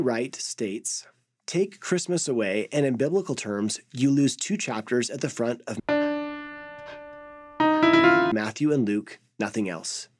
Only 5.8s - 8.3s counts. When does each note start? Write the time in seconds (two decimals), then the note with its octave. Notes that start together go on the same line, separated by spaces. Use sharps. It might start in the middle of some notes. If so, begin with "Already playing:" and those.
5.89 D4
7.60 D#4
7.83 E4
7.93 E4
8.04 F4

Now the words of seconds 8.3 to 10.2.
Matthew and Luke, nothing else.